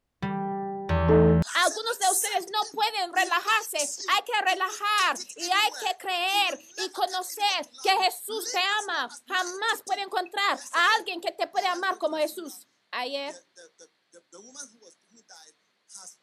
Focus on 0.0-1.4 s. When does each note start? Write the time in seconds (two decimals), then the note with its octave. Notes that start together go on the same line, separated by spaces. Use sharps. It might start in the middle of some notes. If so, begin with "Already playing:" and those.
0.22 G3
0.89 E2
1.08 A3 D#4 A4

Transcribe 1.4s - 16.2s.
Algunos de ustedes no pueden relajarse. Hay que relajar y hay que creer y conocer que Jesús te ama. Jamás puede encontrar a alguien que te puede amar como Jesús. Ayer The, the, the, the woman who, was, who died has